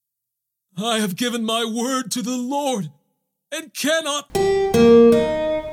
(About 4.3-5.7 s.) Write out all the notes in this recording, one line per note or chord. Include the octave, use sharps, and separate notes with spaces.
G4
A#3
D#4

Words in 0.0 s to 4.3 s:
I have given my word to the Lord and cannot